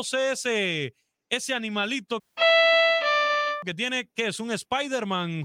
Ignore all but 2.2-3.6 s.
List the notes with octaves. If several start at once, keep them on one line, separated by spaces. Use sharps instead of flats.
E5
D5